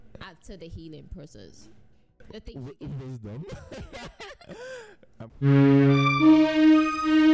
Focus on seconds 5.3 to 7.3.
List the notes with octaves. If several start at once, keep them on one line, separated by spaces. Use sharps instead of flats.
C#3
D6
D#4
D#6
D#4